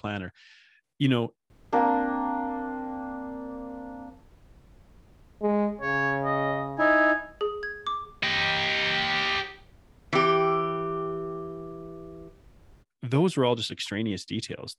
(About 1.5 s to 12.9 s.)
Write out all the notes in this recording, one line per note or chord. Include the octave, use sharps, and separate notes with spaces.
A#3 C4 D4
G#3
C#3 C#5
D#5
D#4 E4 G#5
G#4
G#6
D6
G4 D#5
E3 G4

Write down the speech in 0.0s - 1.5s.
plan or you know